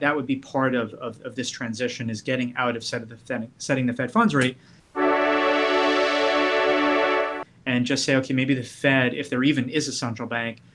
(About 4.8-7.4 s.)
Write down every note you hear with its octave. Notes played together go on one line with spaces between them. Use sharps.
D4 F#4 A4 C#5 D5 E5